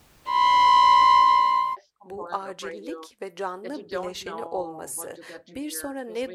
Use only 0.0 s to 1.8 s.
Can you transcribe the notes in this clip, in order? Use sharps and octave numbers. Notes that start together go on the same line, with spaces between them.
B5 C6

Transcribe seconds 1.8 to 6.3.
bu acillik ve canlı bileşeni olması, bir sonra ne